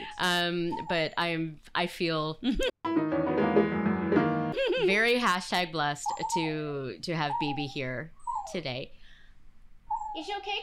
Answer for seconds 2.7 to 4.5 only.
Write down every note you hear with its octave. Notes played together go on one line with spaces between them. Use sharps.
E4
D#3 D#4
E2 C#4
F#3 B3
G#3
E2 A#3
E3 G#3
F#2
F#2
E3
G#3
D#3 A#3